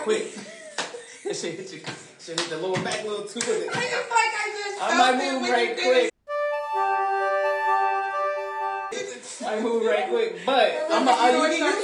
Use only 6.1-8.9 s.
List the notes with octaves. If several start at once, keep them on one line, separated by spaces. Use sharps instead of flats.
D5
A5
G4
G4
D5
A5
G4
G4
D5
A5
G4